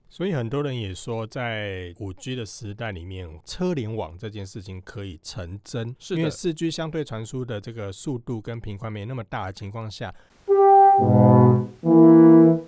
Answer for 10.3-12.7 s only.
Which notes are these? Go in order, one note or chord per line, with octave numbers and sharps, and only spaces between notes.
G4
G#2 B2
E3 A#3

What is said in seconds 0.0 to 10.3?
所以很多人也说，在五 G 的时代里面，车联网这件事情可以成真，是因为四 G 相对传输的这个速度跟频宽没那么大的情况下。